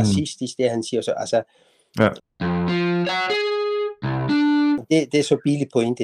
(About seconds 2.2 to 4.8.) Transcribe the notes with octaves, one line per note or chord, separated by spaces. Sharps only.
F2
F3
C#5 F#5
G#4
C2
D4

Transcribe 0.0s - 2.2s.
racistisk, det han siger. Så, altså, ja.